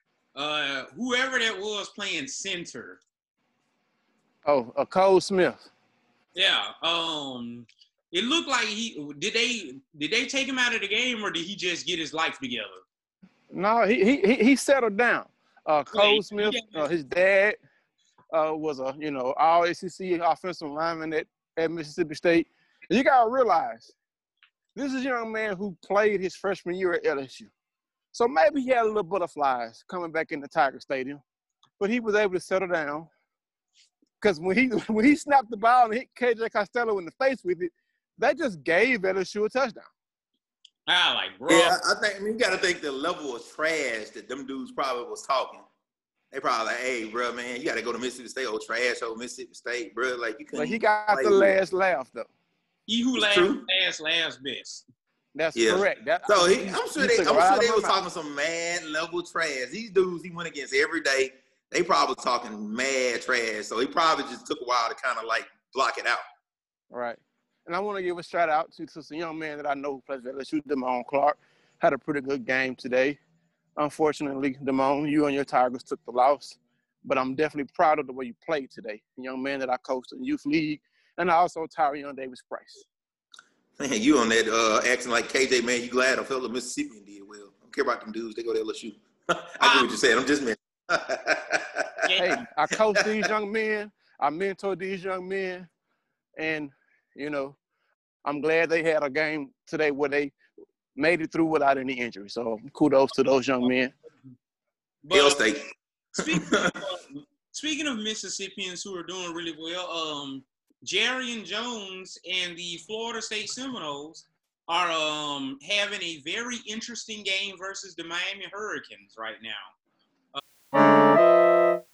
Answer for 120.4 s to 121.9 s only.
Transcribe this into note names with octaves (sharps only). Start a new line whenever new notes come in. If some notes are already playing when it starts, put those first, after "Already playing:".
D3 G#3 A3 C#4 D5 A#5
F3 B4 D#5 E5